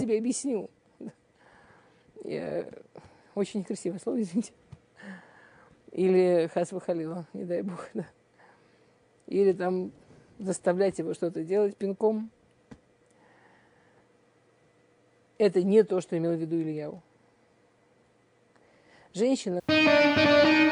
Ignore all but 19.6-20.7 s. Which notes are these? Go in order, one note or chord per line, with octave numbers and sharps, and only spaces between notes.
D#4
D4
D#4
D4
D#4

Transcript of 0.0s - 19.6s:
тебе объясню. Я... Очень некрасивое слово, извините. Или хасва халила, не дай бог, да. Или там заставлять его что-то делать пинком. Это не то, что имел в виду Ильяу. Женщина